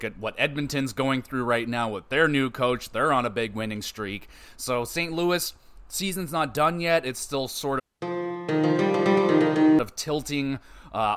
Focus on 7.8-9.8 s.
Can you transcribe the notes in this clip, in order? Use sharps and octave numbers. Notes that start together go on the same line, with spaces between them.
F3
D#3
F3
G3
F3
G3
F3
D#3
D#3
D#3